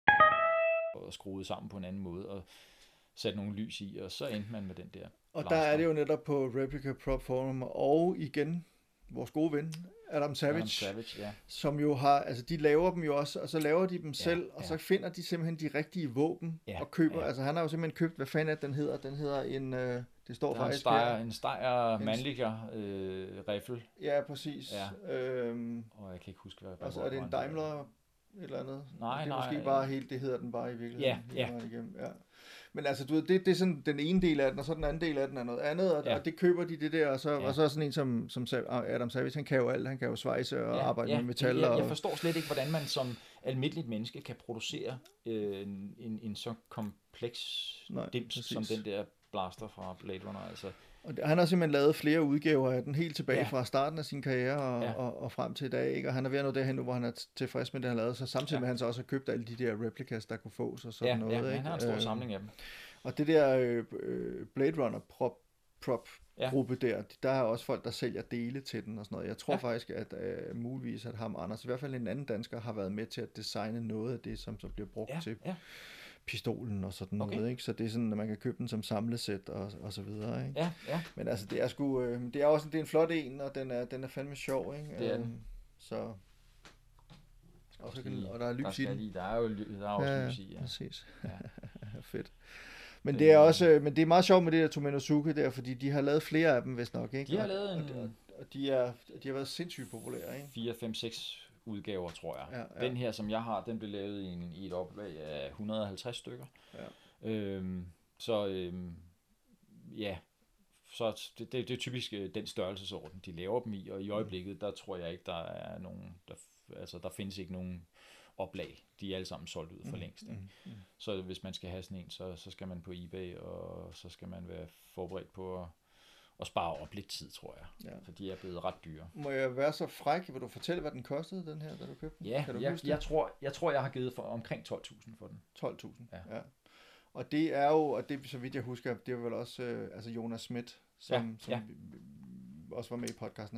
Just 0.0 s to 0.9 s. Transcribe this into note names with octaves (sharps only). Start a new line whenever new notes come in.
G#5
D#5
E5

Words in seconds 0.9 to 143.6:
og skruede sammen på en anden måde, og satte nogle lys i, og så endte man med den der. Og der er det jo netop på Replica Prop Forum, og igen, vores gode ven, Adam Savage, Adam Savage, ja. som jo har, altså de laver dem jo også, og så laver de dem selv, og ja. så finder de simpelthen de rigtige våben, Ja, og køber, ja. altså han har jo simpelthen købt, hvad fanden er den hedder, den hedder en, øh, det står Der er en faktisk steger, her. en steger En- mandliger øh, riffel, Ja, præcis. Ja. Øhm, og jeg kan ikke huske, hvad og så er det en. Daimler eller andet. Nej, det er nej, måske bare helt, det hedder den bare i virkeligheden. Ja, ja. Igennem. ja. Men altså, du ved, det, det er sådan den ene del af den, og så den anden del af den er noget andet, og, Ja. og det køber de det der, og så, Ja. og så er sådan en som, som Adam Savage, han kan jo alt, han kan jo svejse og arbejde med metal. Jeg, jeg og, forstår slet ikke, hvordan man som almindeligt menneske kan producere øh, en, en, en så kompleks Nej, dims præcis. som den der blaster fra Blade Runner. Altså, Og han har simpelthen lavet flere udgaver af den, helt tilbage ja. Fra starten af sin karriere og, ja. Og, og frem til i dag. Ikke? Og han er ved at nå derhen nu, hvor han er tilfreds med det, han har lavet. Så samtidig Ja. med, at han så også har købt alle de der replicas, der kunne fås og sådan ja, noget. ja, ikke? han har en stor Øh, samling af dem. Og det der øh, øh, Blade Runner prop, prop Ja. gruppe der, der er også folk, der sælger dele til den og sådan noget. Jeg tror. Ja. faktisk, at øh, muligvis, at ham, Anders, i hvert fald en anden dansker, har været med til at designe noget af det, som så bliver brugt Ja, til ja. Pistolen og sådan Okay. noget. Ikke? Så det er sådan, at man kan købe den som samlesæt og, og så videre. Ikke? Ja, ja. Men altså, det er sgu, øh, det er også det er en flot en, og den er, den er fandme sjov, ikke? Det er den. Så, og, så kan, Lige- og der er Der, lys i skal den. lige, der er jo der er også lys i, ja. præcis. Ja. Fedt. Men Det- det er også, øh, men det er meget sjovt med det der Tomenosuke der, fordi de har lavet flere af dem, hvis nok, ikke? De har lavet en- og, og de, er, de har været sindssygt populære, ikke? 4, 5, 6 udgaver, tror jeg. Ja, ja. Den her, som jeg har, den blev lavet i, en, i et oplag af 150 stykker. Ja. Øhm, så øhm, ja, så det, det, det er typisk øh, den størrelsesorden, de laver dem i, og i øjeblikket, der tror jeg ikke, der er nogen, der, altså der findes ikke nogen oplag. De er alle sammen solgt ud for længst. Ikke? Mm, mm. Så hvis man skal have sådan en, så, så skal man på eBay, og så skal man være forberedt på at, at spare op lidt tid, tror jeg. Ja. For de er blevet ret dyre. Må jeg være så fræk? Vil du fortælle, hvad den kostede, den her, da du købte den? Ja, kan du jeg, jeg, tror, jeg tror, jeg har givet for omkring 12.000 for den. 12.000. Ja. ja. Og det er jo, og det så vidt jeg husker, det var vel også øh, altså Jonas Schmidt, som, Ja, som ja. også var med i podcasten.